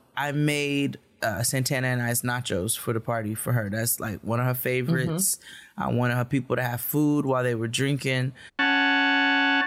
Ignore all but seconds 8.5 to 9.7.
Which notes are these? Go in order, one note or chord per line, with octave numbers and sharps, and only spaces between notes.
C#4 F#5 A5